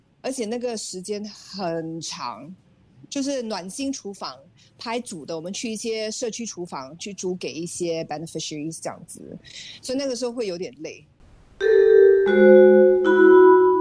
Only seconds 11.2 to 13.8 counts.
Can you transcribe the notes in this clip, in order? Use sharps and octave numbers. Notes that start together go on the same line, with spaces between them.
G4 A4 A#4
G#3 F#4 C5
E4 F#4 B5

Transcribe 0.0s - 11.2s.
而且那个时间很长，就是暖心厨房 拍煮的，我们去一些社区厨房去煮给一些 beneficiaries 这样子，所以那个时候会有点累